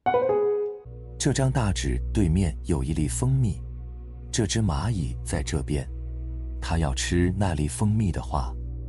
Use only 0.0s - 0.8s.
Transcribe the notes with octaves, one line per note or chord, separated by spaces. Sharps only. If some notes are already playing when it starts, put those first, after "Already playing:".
F#5
B4
C5
G#4